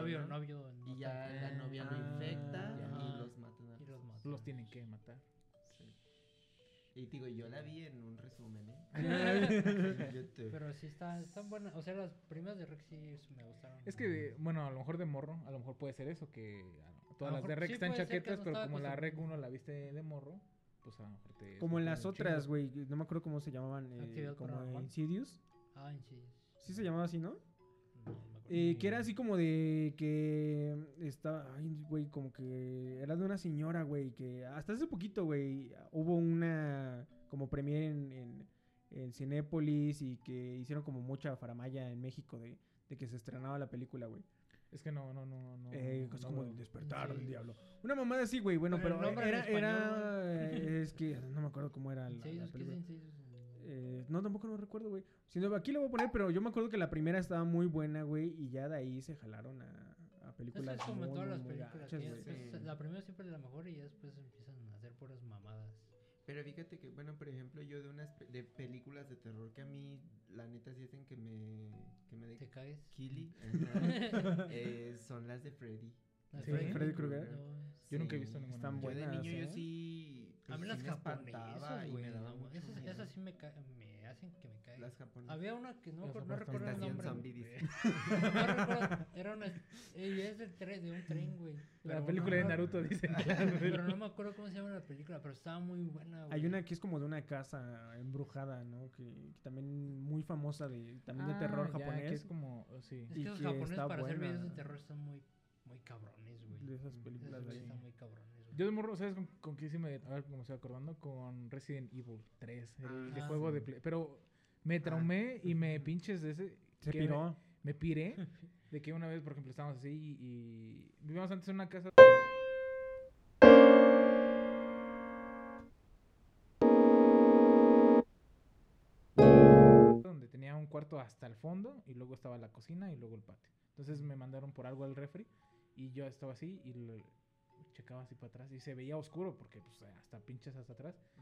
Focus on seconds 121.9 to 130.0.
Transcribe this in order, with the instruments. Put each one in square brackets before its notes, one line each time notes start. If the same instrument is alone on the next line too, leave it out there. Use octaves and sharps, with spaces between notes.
[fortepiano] C5
[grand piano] A#3 C#4 D4 C5
[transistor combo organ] A#3 B3 C#4 D#4 G#4 A#4
[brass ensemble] C#2 [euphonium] A#2 [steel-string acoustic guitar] A3 G#4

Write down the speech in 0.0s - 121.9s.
novio, ¿no? el novio. no Y ya la novia lo Ah, infecta ya. y los matan a Y los matan. Los tienen que matar. Y digo, yo la vi en un resumen, ¿eh? Pero sí está, están buenas. O sea, las primeras de Rex sí me gustaron. Es que, de- bueno, a lo mejor de morro, a lo mejor puede ser eso, que lo- todas las de sí están chaquetas, no pero como la acostumbrado. 1 la viste de morro, pues a lo mejor te... Como en las otras, güey. No me acuerdo cómo se llamaban. eh, como. Insidious. Ah, en sí. Se llamaba así, ¿no? No. Eh, que era así como de que estaba, ay, güey, como que era de una señora, güey, que hasta hace poquito, güey, hubo una como premier en, en, en Cinépolis y que hicieron como mucha faramaya en México de, de que se estrenaba la película, güey. Es que no, no, no, no. Eh, es no como lo- el despertar Sí. del diablo. Una mamada así, güey, bueno, Pero pero era, era, es que no me acuerdo cómo era la, la Insidious, ¿qué es película. Insidious? Eh, no, tampoco no recuerdo, güey. Si no, aquí lo voy a poner, pero yo me acuerdo que la primera estaba muy buena, güey, y ya de ahí se jalaron a, a Eso películas es como en todas las películas. gachas, Sí. La primera siempre es la mejor y ya después empiezan a hacer puras mamadas. Pero fíjate que, bueno, por ejemplo, yo de unas pe- de películas de terror que a mí, la neta, sí hacen que me, que me ¿Te de caes? killy, ajá, eh, son las de Freddy. ¿Las Sí. Freddy? Freddy Krueger. No, Yo nunca he Sí. visto ninguna. Están Yo de buenas, niño ¿eh? yo sí... A mí pues, las sí japonesas, y güey. Esas, esas sí me, ca- me hacen que me caiga. Las japonesas. Había una que no, no recuerdo el nombre. zombie, güey. dice. No recuerdo, era una. Y es del tren, de un tren, güey. La Pero película no- de Naruto, dicen. Pero no me acuerdo cómo se llama la película, pero estaba muy buena, güey. Hay una que es como de una casa embrujada, ¿no? Que, que también muy famosa de también de terror Ah, ya, japonés. que es como, sí. Es y que los que japoneses para hacer buena. videos de terror están muy, muy cabrones, güey. de esas películas de ahí. están muy cabrones, güey. Yo de morro, ¿sabes con, con qué sí me... A ver cómo me estoy acordando. Con Resident Evil 3. El de Ah, juego sí. de Play. Pero me traumé y me pinches de ese... Se que piró. Me piré de que una vez, por ejemplo, estábamos así y, y vivíamos antes en una casa